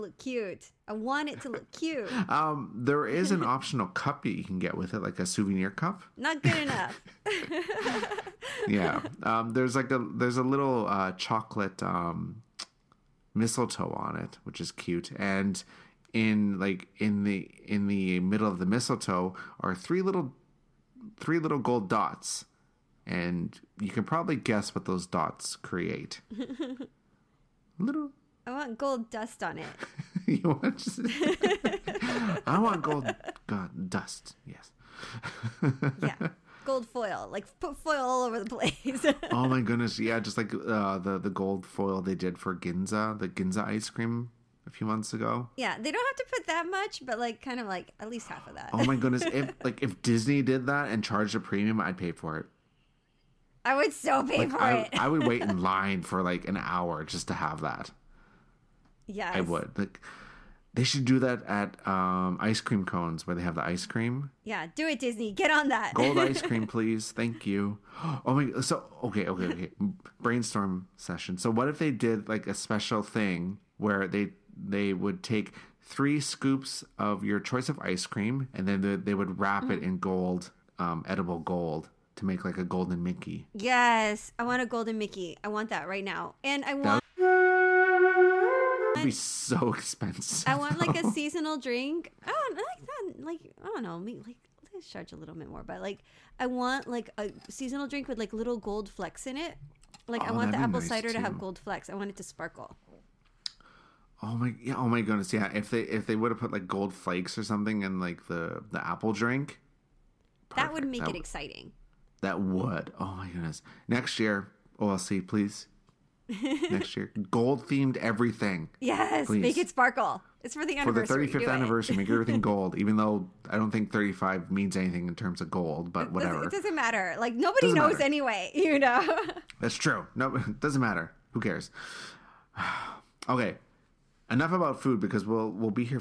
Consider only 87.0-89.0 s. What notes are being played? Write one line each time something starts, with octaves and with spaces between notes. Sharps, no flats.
F#4
C5
A4